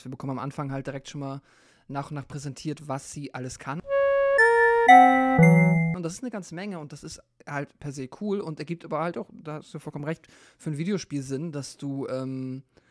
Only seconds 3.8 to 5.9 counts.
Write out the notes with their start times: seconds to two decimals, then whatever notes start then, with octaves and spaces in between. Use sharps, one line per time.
3.87 C#5
4.38 A#4 A6
4.88 C4 F#5 B6
5.39 E3 F#3 C7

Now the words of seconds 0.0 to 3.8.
Wir bekommen am Anfang halt direkt schon mal nach und nach präsentiert, was sie alles kann.